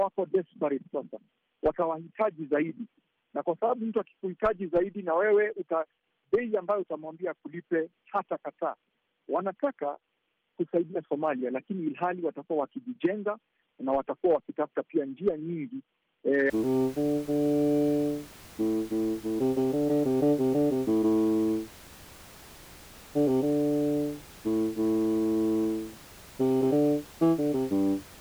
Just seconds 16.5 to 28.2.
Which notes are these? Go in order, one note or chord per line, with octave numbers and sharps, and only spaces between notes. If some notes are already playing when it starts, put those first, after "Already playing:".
A2
C3
D3
D3
A2
A2
A2
C3
C3
D3
D3
C3
D3
C3
D3
C3
A2
A2
D3
C3
D3
A2
A2
C3
C3
D3
E3
D3
C3
G2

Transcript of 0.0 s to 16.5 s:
wako desperate sasa, watawahitaji zaidi, na kwa sababu mtu akikuhitaji zaidi na wewe uta bei ambayo utamwambia kulipe hata kataa. Wanataka kusaidia Somalia, lakini ilhali watakuwa wakijijenga na watakuwa wakitafuta pia njia nyingi ya